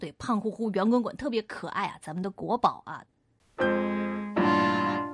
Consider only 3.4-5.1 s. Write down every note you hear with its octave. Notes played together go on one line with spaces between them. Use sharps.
F2 G#3 C4 G6
A1 G2 A#2 D4 F4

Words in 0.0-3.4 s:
对，胖乎乎、圆滚滚，特别可爱啊，咱们的国宝啊！